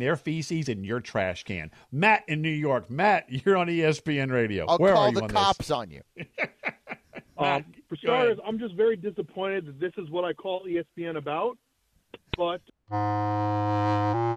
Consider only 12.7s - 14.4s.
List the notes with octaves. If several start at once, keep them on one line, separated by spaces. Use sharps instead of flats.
G#2
A#2